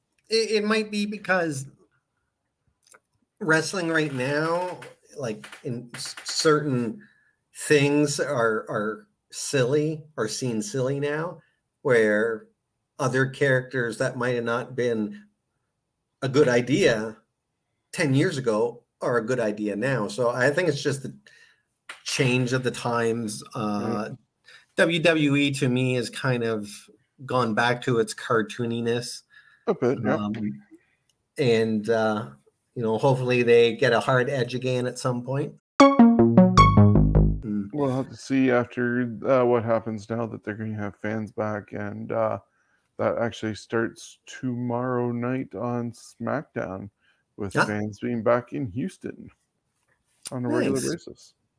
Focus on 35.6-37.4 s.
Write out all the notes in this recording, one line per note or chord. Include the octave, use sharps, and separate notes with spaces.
C#4 C#6
A#3
A#2
F#3
G#1 C#6
G#2
G#1
G#1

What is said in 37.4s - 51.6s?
And We'll have to see after uh, what happens now that they're going to have fans back, and uh, that actually starts tomorrow night on SmackDown with Ah. fans being back in Houston on a regular basis.